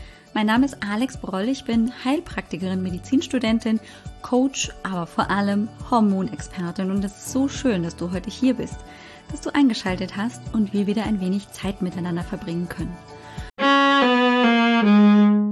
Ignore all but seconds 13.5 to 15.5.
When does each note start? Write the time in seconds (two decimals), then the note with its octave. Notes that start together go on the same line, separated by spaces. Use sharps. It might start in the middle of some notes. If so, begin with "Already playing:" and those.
13.61 C#4
14.02 B3
14.44 A#3
14.85 G#3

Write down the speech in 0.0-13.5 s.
Mein Name ist Alex Broll, ich bin Heilpraktikerin, Medizinstudentin, Coach, aber vor allem Hormonexpertin und es ist so schön, dass du heute hier bist, dass du eingeschaltet hast und wir wieder ein wenig Zeit miteinander verbringen können.